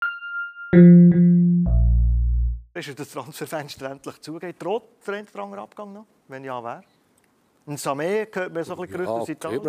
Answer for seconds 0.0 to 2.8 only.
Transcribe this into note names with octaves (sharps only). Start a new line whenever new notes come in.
F6
F3
F3
A#1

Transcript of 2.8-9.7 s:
ist und das Transferfenster endlich zugeht. Droht der eine Abgang noch? Wenn ja, wer? Ein Samé gehört mir so ein bisschen ja, Italien.